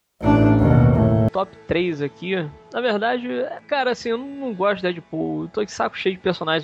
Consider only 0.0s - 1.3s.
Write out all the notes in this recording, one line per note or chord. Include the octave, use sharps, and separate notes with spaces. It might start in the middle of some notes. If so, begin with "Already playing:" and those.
A1 D4
D#2 B2
A2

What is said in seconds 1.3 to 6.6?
top 3 aqui. Na verdade, é, cara, assim, eu não gosto de Deadpool. Eu tô de saco cheio de personagens